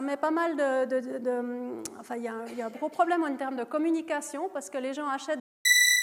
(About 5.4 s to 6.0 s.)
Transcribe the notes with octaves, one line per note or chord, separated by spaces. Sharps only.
B6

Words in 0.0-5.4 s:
met pas mal de. enfin, il y, y, a un gros problème en termes de communication parce que les gens achètent